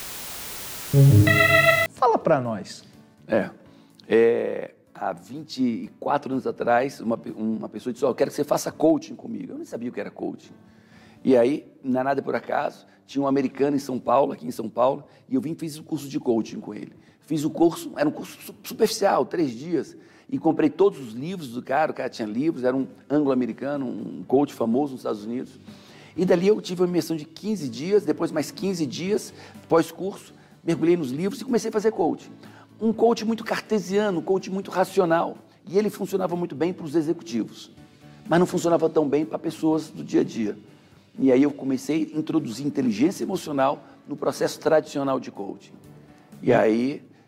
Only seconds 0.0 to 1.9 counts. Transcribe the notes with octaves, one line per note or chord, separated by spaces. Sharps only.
C#3
G#2
E5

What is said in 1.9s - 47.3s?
Fala para nós. É, é, há 24 anos atrás, uma, uma pessoa disse: oh, Eu quero que você faça coaching comigo. Eu nem sabia o que era coaching. E aí, não é nada por acaso, tinha um americano em São Paulo, aqui em São Paulo, e eu vim e fiz o um curso de coaching com ele. Fiz o curso, era um curso superficial, três dias e comprei todos os livros do cara, o cara tinha livros, era um anglo-americano, um coach famoso nos Estados Unidos. E dali eu tive uma imersão de 15 dias, depois mais 15 dias, pós-curso, mergulhei nos livros e comecei a fazer coaching. Um coach muito cartesiano, um coach muito racional. E ele funcionava muito bem para os executivos, mas não funcionava tão bem para pessoas do dia a dia. E aí eu comecei a introduzir inteligência emocional no processo tradicional de coaching. E aí